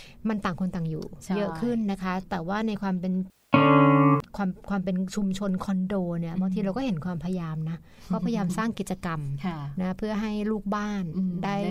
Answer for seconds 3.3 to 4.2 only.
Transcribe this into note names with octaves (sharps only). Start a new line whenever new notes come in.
D3 C#4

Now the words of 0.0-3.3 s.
มันต่างคนต่างอยู่ใช่เยอะขึ้นนะคะ แต่ว่าในความเป็น